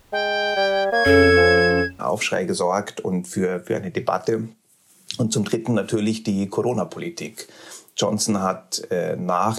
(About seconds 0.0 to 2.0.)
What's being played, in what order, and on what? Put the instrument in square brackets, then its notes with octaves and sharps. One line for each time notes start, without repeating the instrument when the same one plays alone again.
[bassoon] G#3 [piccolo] G5
[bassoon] G3 [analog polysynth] G#6
[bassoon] A#3 [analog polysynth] C#5 [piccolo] G#6
[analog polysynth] F2 C#4 E7 [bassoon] C#3 [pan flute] A4
[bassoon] F3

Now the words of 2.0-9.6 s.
Aufschrei gesorgt und für, für eine Debatte. Und zum Dritten natürlich die Corona-Politik. Johnson hat äh, nach